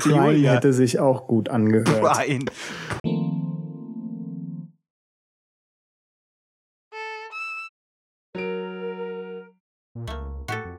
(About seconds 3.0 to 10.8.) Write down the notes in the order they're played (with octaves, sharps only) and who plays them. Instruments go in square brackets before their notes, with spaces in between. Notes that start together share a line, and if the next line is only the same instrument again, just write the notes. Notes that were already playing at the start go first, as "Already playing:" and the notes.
[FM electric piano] D#3 F3 A3 A#3 C4
[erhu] A4
E6
[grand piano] F#3 D7 [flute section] A#4
[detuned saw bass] A#2
[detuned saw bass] C#2 [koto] A3 A#3
[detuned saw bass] A2 [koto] F#4 G4 A4
[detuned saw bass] F2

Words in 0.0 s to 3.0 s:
die Brian Julia? hätte sich auch gut angehört. Brian.